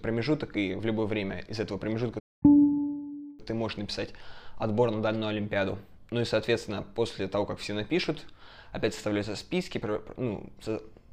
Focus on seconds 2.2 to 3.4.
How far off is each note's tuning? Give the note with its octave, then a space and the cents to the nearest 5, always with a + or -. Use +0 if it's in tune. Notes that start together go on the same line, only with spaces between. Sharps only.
D4 -25